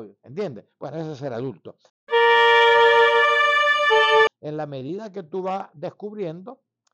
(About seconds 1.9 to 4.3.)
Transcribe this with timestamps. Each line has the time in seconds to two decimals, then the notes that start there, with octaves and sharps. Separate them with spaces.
2.12 A#4 D5
3.90 A4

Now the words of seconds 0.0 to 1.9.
¿entiendes? Bueno, eso es ser adulto.